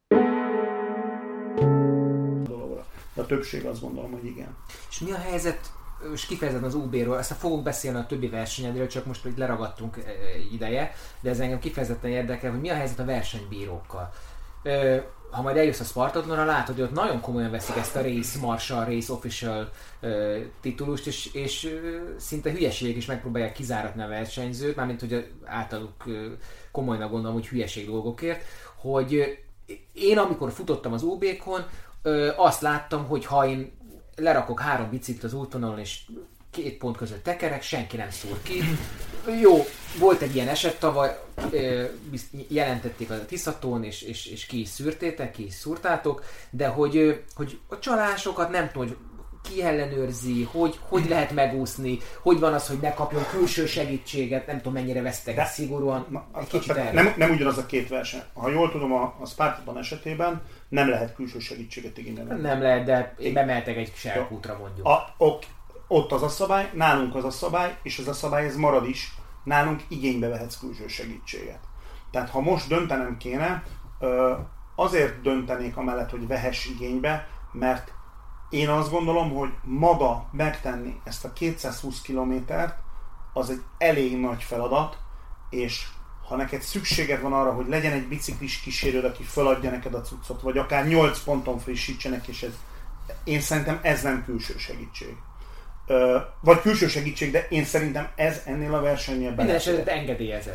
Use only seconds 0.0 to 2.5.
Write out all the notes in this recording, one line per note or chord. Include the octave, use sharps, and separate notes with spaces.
G#3 A3 B3
C#3 A4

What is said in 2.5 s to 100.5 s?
dologra. De a többség azt gondolom, hogy igen. És mi a helyzet és kifejezetten az UB-ről, aztán fogok beszélni a többi versenyedről, csak most hogy leragadtunk ideje, de ez engem kifejezetten érdekel, hogy mi a helyzet a versenybírókkal ha majd eljössz a Spartatonra, látod, hogy ott nagyon komolyan veszik ezt a Race Marshall, Race Official uh, titulust, és, és uh, szinte hülyeségek is megpróbálják kizáratni a versenyzőt, mármint hogy általuk uh, komolyan gondolom, hogy hülyeség dolgokért, hogy uh, én amikor futottam az UB-kon, uh, azt láttam, hogy ha én lerakok három biciklit az útvonalon, és két pont között tekerek, senki nem szúr ki. Jó, volt egy ilyen eset tavaly, jelentették az a Tiszatón, és, és, és ki is szűrtétek, ki is szúrtátok, de hogy, hogy a csalásokat nem tudom, hogy ki ellenőrzi, hogy, hogy lehet megúszni, hogy van az, hogy ne kapjon külső segítséget, nem tudom mennyire vesztek de, szigorúan. Egy kicsit nem, nem ugyanaz a két verseny. Ha jól tudom, a, a Spartaban esetében nem lehet külső segítséget igényelni. Nem lehet, de én bemeltek egy serkútra mondjuk. A, ok, ott az a szabály, nálunk az a szabály, és ez a szabály ez marad is, nálunk igénybe vehetsz külső segítséget. Tehát ha most döntenem kéne, azért döntenék amellett, hogy vehess igénybe, mert én azt gondolom, hogy maga megtenni ezt a 220 kilométert, az egy elég nagy feladat, és ha neked szükséged van arra, hogy legyen egy biciklis kísérőd, aki feladja neked a cuccot, vagy akár 8 ponton frissítsenek, és ez, én szerintem ez nem külső segítség vagy külső segítség, de én szerintem ez ennél a versenynél Minden esetre engedélyezem.